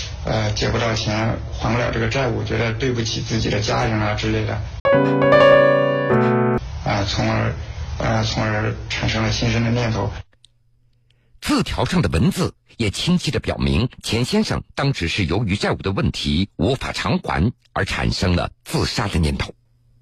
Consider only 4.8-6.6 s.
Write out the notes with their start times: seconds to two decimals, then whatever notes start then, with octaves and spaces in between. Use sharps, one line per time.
4.85 C#5
4.92 C#3 G3 B3 B4
5.22 C#5
5.32 D5
5.40 C#5
5.51 D5
6.10 B2 A3